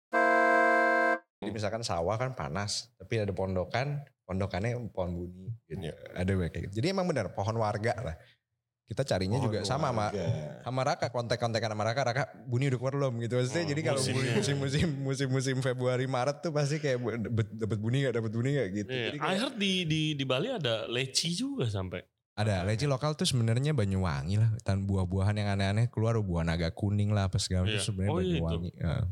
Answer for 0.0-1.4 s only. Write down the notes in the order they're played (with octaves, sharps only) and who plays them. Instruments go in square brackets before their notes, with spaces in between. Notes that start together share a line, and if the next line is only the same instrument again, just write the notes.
[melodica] A#3 E4 C5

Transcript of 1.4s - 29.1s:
Jadi misalkan sawah kan panas, tapi ada pondokan, pondokannya pohon buni gitu. Iya. Ada kayak gitu. Jadi emang benar pohon warga lah. Kita carinya Pohon juga sama sama warga. sama Raka kontek-kontekan sama Raka, Raka buni udah keluar belum gitu. Maksudnya Oh, jadi kalau musim-musim musim-musim Februari Maret tuh pasti kayak bu- dapet, dapet buni gak dapet buni gak gitu. Iya. Jadi I kayak- heard di, di, di Bali ada leci juga sampai ada leci lokal tuh sebenarnya Banyuwangi lah. Dan buah-buahan yang aneh-aneh keluar buah naga kuning lah apa segala Iya. itu sebenarnya Oh, iya itu. Banyuwangi. Ya.